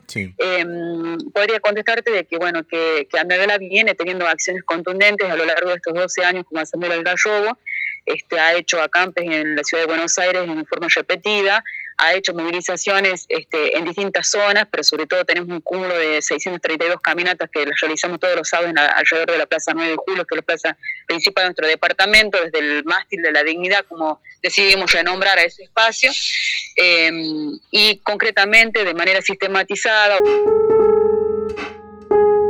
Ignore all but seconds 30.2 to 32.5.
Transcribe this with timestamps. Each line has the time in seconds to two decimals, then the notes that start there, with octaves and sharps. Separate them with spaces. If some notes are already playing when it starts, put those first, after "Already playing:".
Already playing: G#4
30.46 A4
30.70 A4
30.79 G#4
32.11 G#4